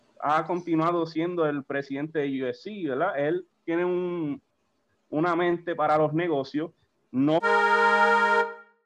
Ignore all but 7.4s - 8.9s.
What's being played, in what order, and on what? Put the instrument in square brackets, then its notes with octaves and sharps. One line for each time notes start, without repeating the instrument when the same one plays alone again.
[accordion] G#3 A#4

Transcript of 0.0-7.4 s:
ha continuado siendo el presidente de UFC, ¿verdad? Él tiene un, una mente para los negocios, no